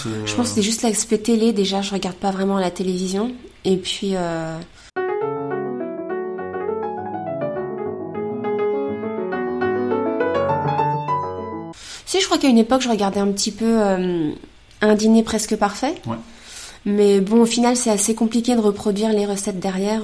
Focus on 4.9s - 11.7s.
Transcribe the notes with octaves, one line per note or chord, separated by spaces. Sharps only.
F#4
G#4
C#3 A4
C#3
G#3 F#4
B3
F#3 E4
F#3 E4
A3 F#4
F#3
F#2 F#4
F#2 F#4
G#4
A3 A4
F#3 G#5
G#2 F#5
G#5
E3 F#5
C#3 E5
D2 D5
C#2 F#4
A3
G#4
G#1 F#4
E3
A2 G#4
B1
G#3 G#4
G#3 G#4
C#4
A2
A3
F#3
E2 F#4
E2
G#2 F#4
B3
C#4 A4
E4
F#2 B4
F#1 C#5
D3 A5
D3 G#5
D3 A5
D3
F#2 B5
F#2
A3
E3